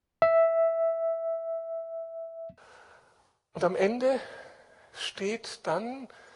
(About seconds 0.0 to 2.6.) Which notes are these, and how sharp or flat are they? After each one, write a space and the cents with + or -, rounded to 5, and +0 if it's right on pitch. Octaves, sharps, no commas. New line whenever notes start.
E5 +0